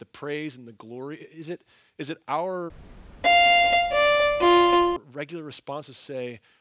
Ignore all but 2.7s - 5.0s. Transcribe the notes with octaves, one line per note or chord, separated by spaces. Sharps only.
F5
D5
F4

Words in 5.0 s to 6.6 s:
regular response to say,